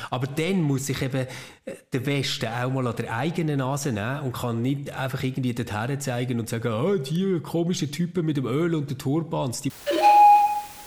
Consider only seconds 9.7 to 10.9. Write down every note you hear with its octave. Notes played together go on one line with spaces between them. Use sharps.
D5
F4
D#5
G#5